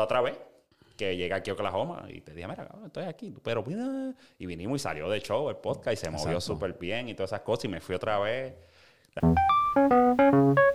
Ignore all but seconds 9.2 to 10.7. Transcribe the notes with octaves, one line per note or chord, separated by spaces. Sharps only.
E2
G5
D6
C#4
B3
C#4
C#3
C#5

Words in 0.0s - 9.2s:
la otra vez, que llegué aquí a Oklahoma y te dije, mira, cabrón, estoy aquí. Pero mira. Y vinimos y salió de show el podcast y se movió súper bien y todas esas cosas. Y me fui otra vez. O